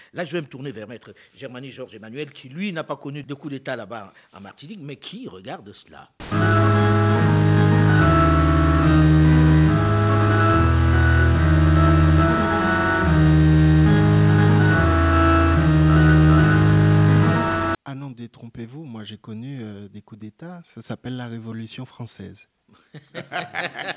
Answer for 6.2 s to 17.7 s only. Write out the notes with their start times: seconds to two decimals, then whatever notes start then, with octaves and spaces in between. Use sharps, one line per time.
6.31 G#2 E3 D#4
6.42 F#4
6.53 E4
6.62 C#4
6.74 G#3
7.09 G#3
7.15 G#2 D#3 A#3
7.57 G#3
7.71 A#3
7.89 F#4
7.99 D#2 C#3 E3 E4
8.82 D#2 D#3 D#4
9.25 B3
9.66 G#2 E3
10.09 C#4
10.20 D#4
10.30 F#4
10.40 E4
10.50 E2 B2
10.93 F#4
11.35 E2 D#3
11.76 E4
12.18 F#2 E3 E4
12.29 A#3
12.39 G#3
12.51 G#3
12.60 F#3
13.02 D#2
13.07 D#3
13.86 G#2 D#3 G#3
14.29 F#3
14.39 G#3
14.49 A#3
14.60 F#4
14.70 E2 C#3 E3
15.13 E4
15.54 D#2 D#3
15.90 E4
15.96 F#4
16.29 E4
16.38 G#2 D#3 F#4
17.08 B3
17.22 F#2 E3 A#3